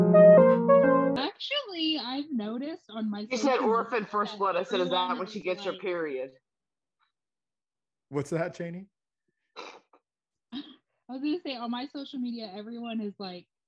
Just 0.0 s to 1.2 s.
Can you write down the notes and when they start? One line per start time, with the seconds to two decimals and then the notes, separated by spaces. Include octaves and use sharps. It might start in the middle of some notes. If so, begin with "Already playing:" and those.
Already playing: F3 F#3 G#3
0.14 D#5
0.37 A#3 C5
0.68 C#5
0.83 C#4 C5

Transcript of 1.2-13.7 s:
actually I've noticed on my. You said orphan first blood. I said, is that everyone when she gets her like- period? What's that, Cheney? I was gonna say on my social media, everyone is like